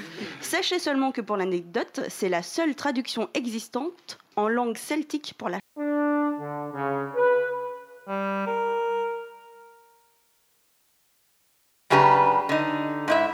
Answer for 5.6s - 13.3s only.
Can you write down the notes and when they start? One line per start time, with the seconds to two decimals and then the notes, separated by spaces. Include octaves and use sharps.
5.79 D4
6.39 D3
6.74 C#3
7.15 B4
8.08 G3
8.47 A#4
11.90 F#2 C#3 D4 G4 B4 A#5
12.49 D3 D#4
13.08 G#2 E4 E5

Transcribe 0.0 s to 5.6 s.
Sachez seulement que pour l'anecdote, c'est la seule traduction existante en langue celtique pour la